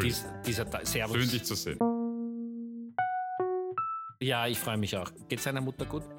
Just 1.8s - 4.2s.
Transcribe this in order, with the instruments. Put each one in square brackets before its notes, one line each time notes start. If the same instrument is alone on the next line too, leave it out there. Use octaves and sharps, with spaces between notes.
[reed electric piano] A#3
F#5
F#4
E6